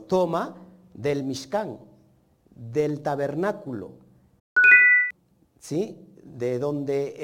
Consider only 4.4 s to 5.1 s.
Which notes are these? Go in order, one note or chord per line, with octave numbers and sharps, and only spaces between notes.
F#6
D#7
B6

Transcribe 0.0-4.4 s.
toma, del Mishkan, del tabernáculo,